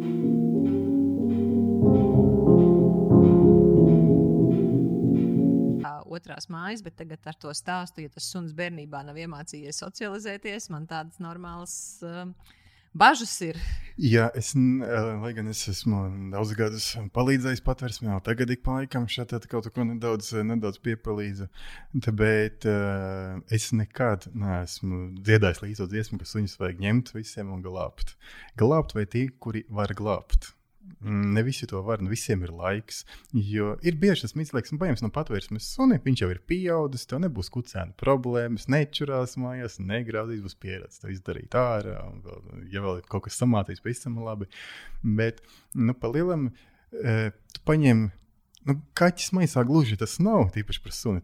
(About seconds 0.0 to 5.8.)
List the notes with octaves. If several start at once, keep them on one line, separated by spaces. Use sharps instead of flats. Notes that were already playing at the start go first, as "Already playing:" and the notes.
Already playing: E3 A#3 F4
E3 A#3 F4
G2 G3 C#4
G2 G3 C#4
G2 G3 A#3
G2 G3 A#3
C#2 C3 G3 C4
C#2 C3 G3 C4
C3 F3 G#3
C3 F3 G#3
C#2 C#3 F3
C#2 C#3 F3
E2 C#3 E3 A#3 E4
E2 C#3 E3 A#3 E4
C3 F3 A#3 E4 G4
C3 F3 A#3 E4 G4
C#3 F3 A#3 C#4
C#3 F3 A#3 C#4
C#3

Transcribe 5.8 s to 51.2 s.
otrās mājas. Bet tagad ar to stāstu, ja tas suns bērnībā nav iemācījies socializēties, man tādas normālas. Uh, bažas ir. Jā, es, lai gan es esmu daudz gadus palīdzējis patvērsmē, tagad ik pa laikam šeit kaut ko nedaudz, nedaudz piepalīdzu. Bet uh, es nekad neesmu dziedājis līdzi dziesmu, ka suņus vajag ņemt visiem un glābt. Glābt vai tie, kuri var glābt. Ne visi to var, ne visiem ir laiks. Jo ir bieži tas mīlestības, ka paņems no patvērsmes suni, viņš jau ir pieaudzis, tev nebūs kucēna problēmas, nečurās mājās, negraudīs, būs pieredze to izdarīt ārā. Vēl, ja vēl ir kaut kas samācīts, tam labi. Bet, nu, pa lielam, eh, tu paņem Nu, kaķis maisā gluži tas nav, tīpaši par suni.